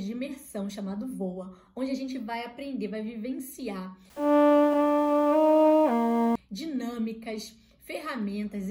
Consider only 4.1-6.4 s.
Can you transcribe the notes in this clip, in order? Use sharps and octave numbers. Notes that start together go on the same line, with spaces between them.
D4
D4
D#4
A#3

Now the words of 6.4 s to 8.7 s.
dinâmicas, ferramentas,